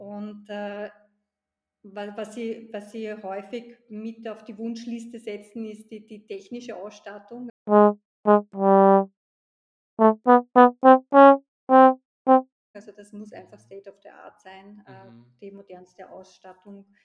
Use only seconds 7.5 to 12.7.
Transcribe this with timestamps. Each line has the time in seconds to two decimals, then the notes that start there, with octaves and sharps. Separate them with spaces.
7.70 G#3
8.27 G#3
8.56 G3
10.00 A3
10.27 B3
10.56 B3
10.84 C4
11.14 C#4
11.71 C4
12.27 C4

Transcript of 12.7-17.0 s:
Also das muss einfach. State of the Art sein, mhm. die modernste Ausstattung,